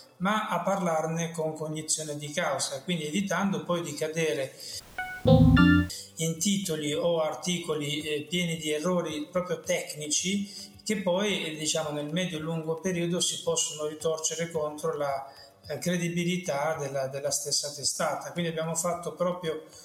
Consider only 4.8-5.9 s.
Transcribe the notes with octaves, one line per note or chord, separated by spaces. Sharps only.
F#5
A1 D#2 B3 C4
F2 D4 D5 F6 A6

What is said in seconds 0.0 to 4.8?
ma a parlarne con cognizione di causa, quindi evitando poi di cadere